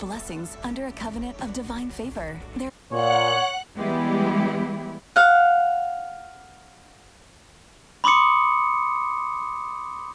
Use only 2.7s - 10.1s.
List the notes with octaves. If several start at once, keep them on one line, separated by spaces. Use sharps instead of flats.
A#2 C#5 F#5 F#6
E3 G3 G#3 B3 E4 G4
F5 F#5
B5 C6 D6 D#6 C#7